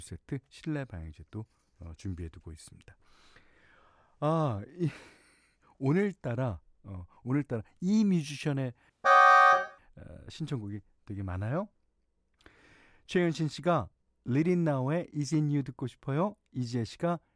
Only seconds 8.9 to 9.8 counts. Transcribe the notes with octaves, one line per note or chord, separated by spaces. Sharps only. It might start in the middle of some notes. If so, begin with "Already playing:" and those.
C#5 D#5 F#5 G5 D6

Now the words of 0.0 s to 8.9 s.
세트, 실내 방향제도 어, 준비해두고 있습니다. 아, 이, 오늘따라 어, 오늘따라 이 뮤지션의